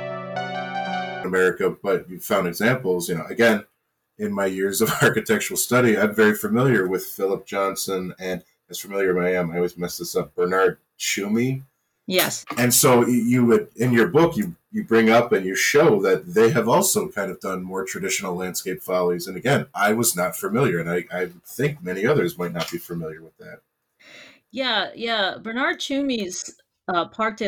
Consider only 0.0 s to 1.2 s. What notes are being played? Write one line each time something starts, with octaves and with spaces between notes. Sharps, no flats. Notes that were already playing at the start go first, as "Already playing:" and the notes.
Already playing: C3 F#3 D5 E5
F#3
C3 F#5
G5
C3
G5
F#3 G5
F#5